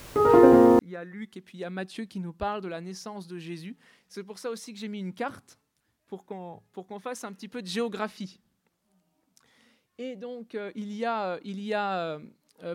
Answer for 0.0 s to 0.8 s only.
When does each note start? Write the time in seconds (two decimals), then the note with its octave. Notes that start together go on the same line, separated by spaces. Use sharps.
0.16 G#4
0.25 A#4
0.34 F4
0.43 C4
0.52 A#3